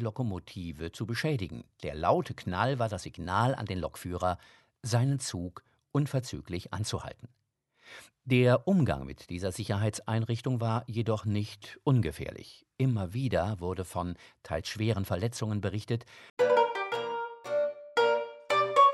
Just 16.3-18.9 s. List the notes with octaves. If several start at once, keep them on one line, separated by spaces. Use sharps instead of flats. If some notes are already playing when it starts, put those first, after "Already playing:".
E3 G3 A#3 B4
B4
A#4
G4
E3 G3 A#3 A#4
A#3 D4 F#4
A#3 D4 F#4 A#4
B2 G3 A#3 D5
C#5